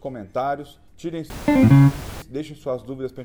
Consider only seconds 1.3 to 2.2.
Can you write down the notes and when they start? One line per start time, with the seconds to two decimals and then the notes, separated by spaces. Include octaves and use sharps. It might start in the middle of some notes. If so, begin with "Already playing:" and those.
1.48 D4
1.55 C4
1.63 A2
1.71 C#3